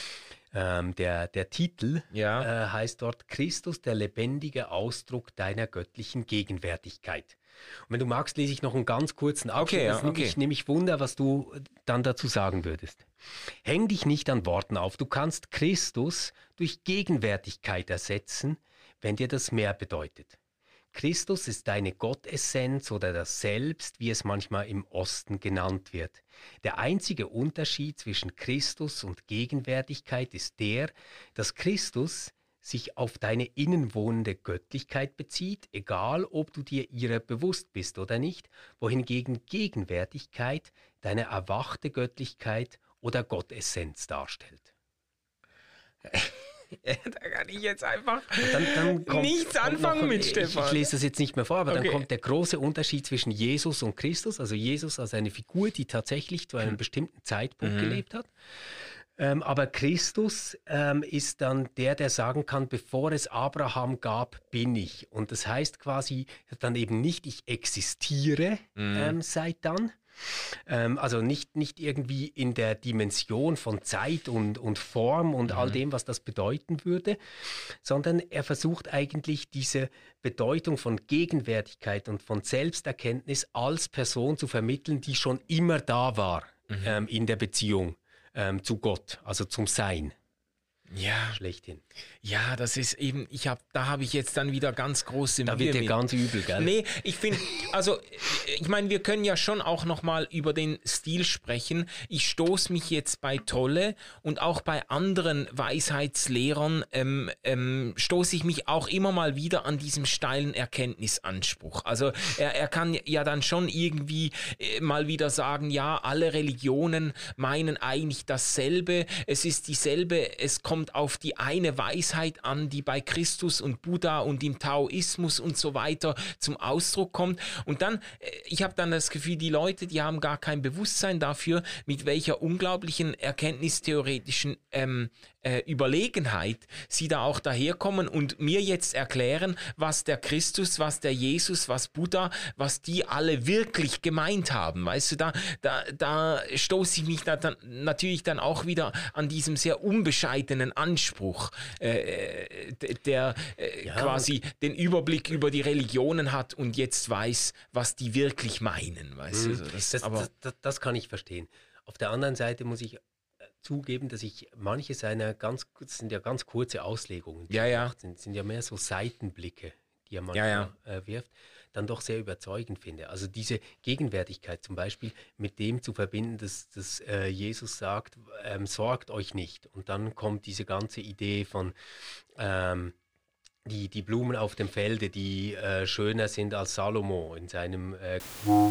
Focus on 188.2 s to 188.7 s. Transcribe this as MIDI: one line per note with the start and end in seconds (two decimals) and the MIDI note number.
188.42 188.68 44